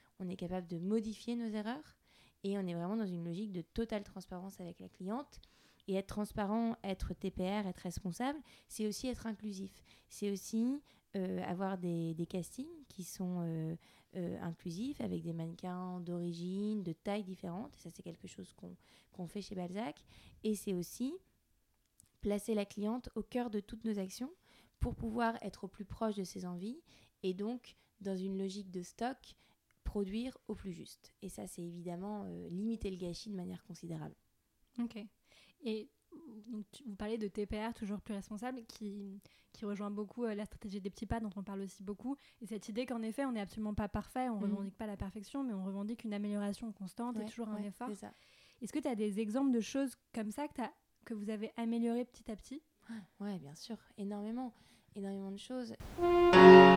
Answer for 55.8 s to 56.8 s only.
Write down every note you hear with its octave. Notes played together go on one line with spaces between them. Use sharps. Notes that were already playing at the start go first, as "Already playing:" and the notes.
F4
C#3 F#3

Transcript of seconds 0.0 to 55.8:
on est capable de modifier nos erreurs et on est vraiment dans une logique de totale transparence avec la cliente. Et être transparent, être TPR, être responsable, c'est aussi être inclusif. C'est aussi euh, avoir des, castings qui sont euh, euh, inclusifs avec des mannequins d'origine, de tailles différentes. Et ça, c'est quelque chose qu'on fait chez Balzac. Et c'est aussi placer la cliente au cœur de toutes nos actions pour pouvoir être au plus proche de ses envies et donc, dans une logique de stock, produire au plus juste. Et ça, c'est évidemment limiter le gâchis de manière considérable. Ok. Et donc, tu- vous parlez de TPR, toujours plus responsable, qui, qui rejoint beaucoup euh, la stratégie des petits pas, dont on parle aussi beaucoup. Et cette idée qu'en effet, on n'est absolument pas parfait, on ne Mhm. revendique pas la perfection, mais on revendique une amélioration constante et Ouais, toujours un effort. Est-ce que tu as des exemples de choses comme ça que, t'as- que vous avez améliorées petit à petit? Ouais, bien sûr, énormément, énormément de choses.